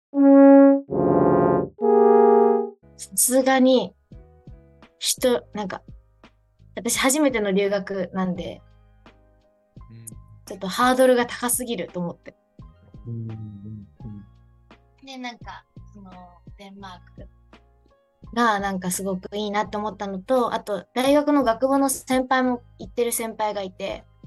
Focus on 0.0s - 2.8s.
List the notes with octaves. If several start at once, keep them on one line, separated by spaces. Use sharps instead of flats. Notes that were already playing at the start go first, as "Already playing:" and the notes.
C#4
D2 G2 C#3 F3
A#3 G4 G#4